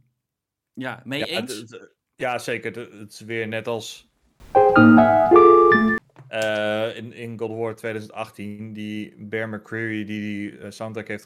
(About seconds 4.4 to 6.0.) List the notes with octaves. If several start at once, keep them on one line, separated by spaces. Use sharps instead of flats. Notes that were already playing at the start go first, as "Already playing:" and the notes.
G#4 C5 G5
A2 A#3 D#4 D#6 F6
E5 F#5 G#5
F4 G#4 A4 D6
A3 A6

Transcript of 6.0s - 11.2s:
uh, in, in God of War 2018, die Bear McCreary die die uh, soundtrack heeft